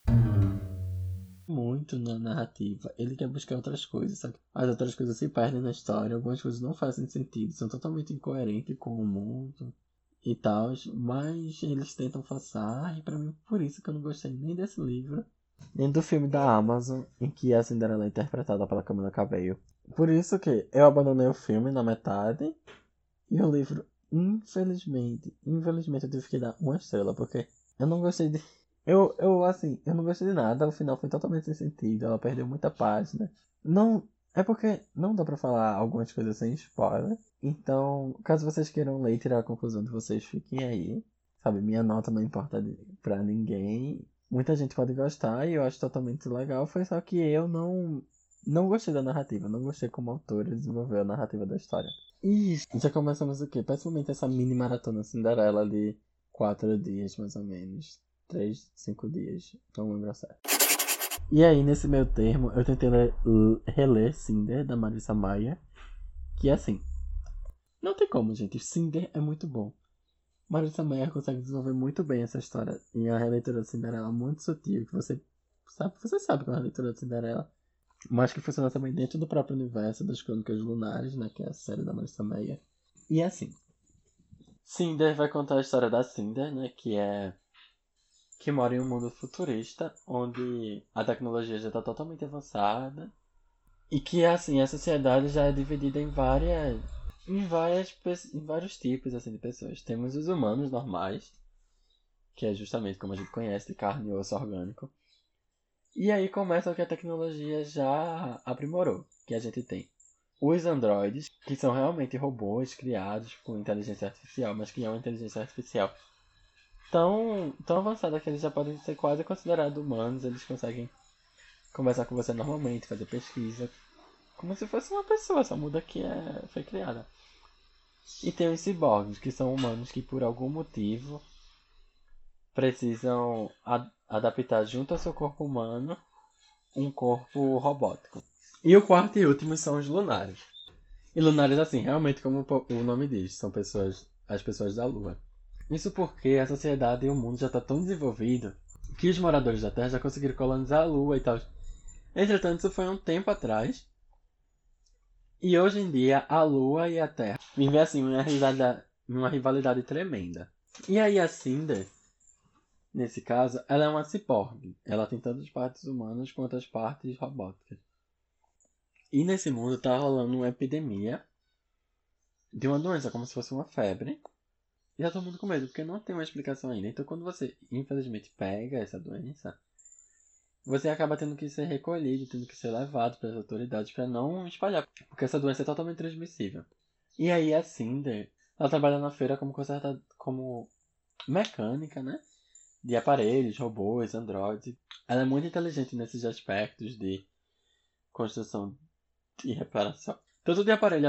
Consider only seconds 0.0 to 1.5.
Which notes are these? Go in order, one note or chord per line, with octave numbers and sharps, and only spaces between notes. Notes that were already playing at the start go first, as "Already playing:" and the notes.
A#2
A2
G#2
G2
F#2